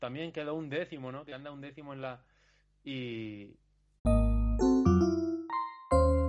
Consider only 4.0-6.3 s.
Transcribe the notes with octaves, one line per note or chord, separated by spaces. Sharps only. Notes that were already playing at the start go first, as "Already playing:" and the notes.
G#1 A#3 D#5
C4 F#4 A4
F2 F#3 F4 D6
E4 F4
A#5 C6
D#2 C#4 C5 F5 C6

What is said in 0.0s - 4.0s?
También quedó un décimo, ¿no? Que anda un décimo en la y